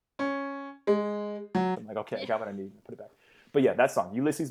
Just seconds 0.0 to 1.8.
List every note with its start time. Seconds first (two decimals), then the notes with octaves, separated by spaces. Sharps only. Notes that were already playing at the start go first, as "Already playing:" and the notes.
0.19 C#4
0.87 G#3
1.55 F#3